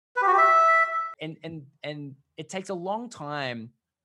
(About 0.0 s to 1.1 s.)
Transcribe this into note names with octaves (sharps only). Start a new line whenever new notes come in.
B4
G4
F#4
G4
E5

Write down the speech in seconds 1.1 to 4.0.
And and and it takes a long time